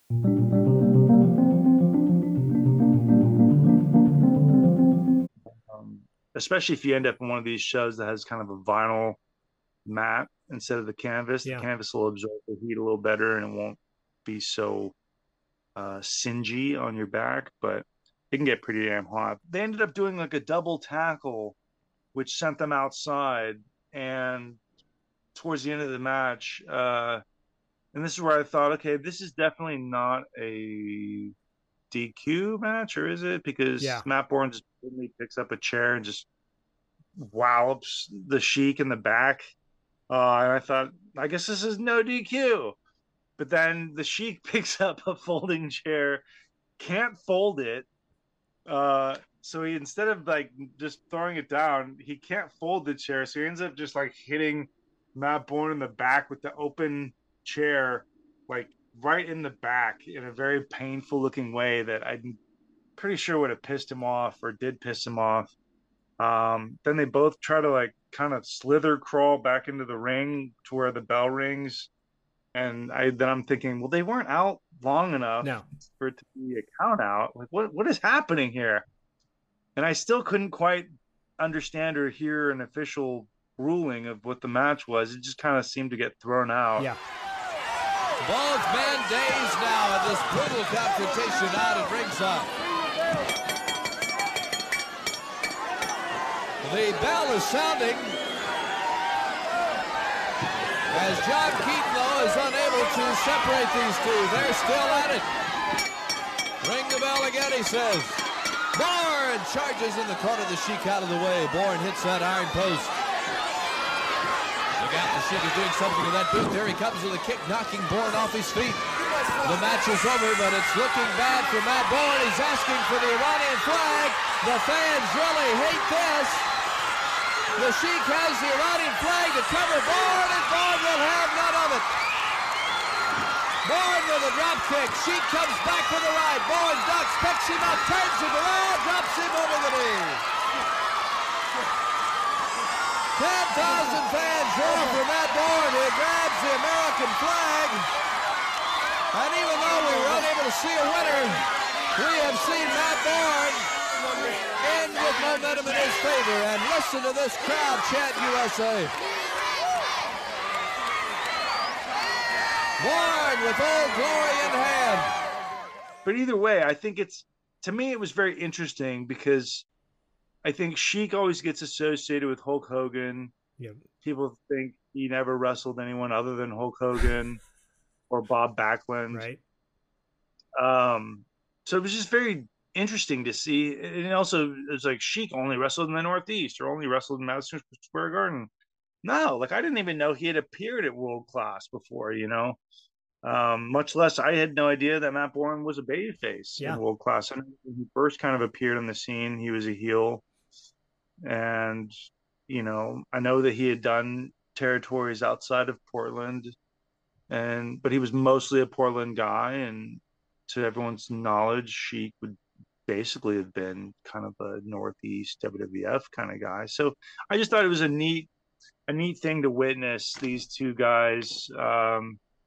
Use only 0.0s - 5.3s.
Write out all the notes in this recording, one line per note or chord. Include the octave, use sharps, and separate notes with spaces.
A#2
G3 D4
A#2
G3 D4
C3
G3 A#3
C3
G3 A#3
F3
C4
F3
C4
F3
D4
F3
D4
C3
A#3 D4
C3
A#3 D4
A#2
G3 A#3 D4
A#2
G3 A#3 D4
D3
F3 A#3 D4
D3
F3 A#3 D4
D3
G3 C4
D3
G3 C4
F3
C4
F3
C4